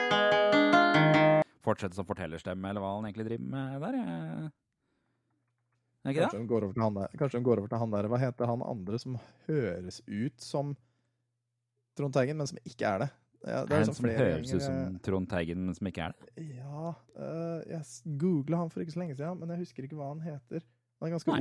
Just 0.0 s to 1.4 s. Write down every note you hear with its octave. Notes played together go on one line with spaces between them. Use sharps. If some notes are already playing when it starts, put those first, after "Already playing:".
Already playing: B3 G#4
G#3
G#3
D4
F4
D#3
D#3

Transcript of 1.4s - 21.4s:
fortsette som fortellerstemme, eller hva han egentlig driver med der. Er ikke Kanskje det? de han der. Kanskje de går over til han der. Hva heter han andre som høres ut som Trond Teigen, men som ikke er det? Ja, Det er en liksom som høres ut som Trond Teigen, men som ikke er det. Ja Jeg googla han for ikke så lenge siden, men jeg husker ikke hva han heter. Han er ganske Nei.